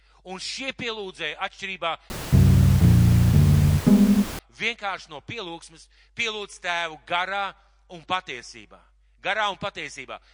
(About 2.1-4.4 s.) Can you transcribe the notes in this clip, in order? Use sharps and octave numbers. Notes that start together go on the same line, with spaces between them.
C2 F#2
A#1 F2
F#1 D2
G3 G#3 B3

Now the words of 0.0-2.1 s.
Un šie pielūdzēji atšķirībā